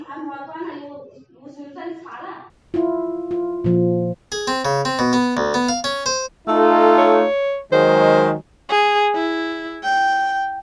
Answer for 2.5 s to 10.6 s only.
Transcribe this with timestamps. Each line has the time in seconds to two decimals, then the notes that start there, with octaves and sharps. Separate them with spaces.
2.74 E4 F4
3.31 F4
3.64 A#2 F3
4.32 G#4
4.47 C4
4.65 C#3
4.85 C4
4.99 B2
5.13 B3
5.37 D2
5.54 B3
5.69 F5
5.84 C#4
6.06 C5
6.48 A3 D#4 F4 A4
6.98 C#5
7.72 D#3 F#3 G#3 C5
8.69 G#4
9.15 E4
9.83 G5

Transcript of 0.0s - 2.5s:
अनुहार यो उस हुन्छ नि छाला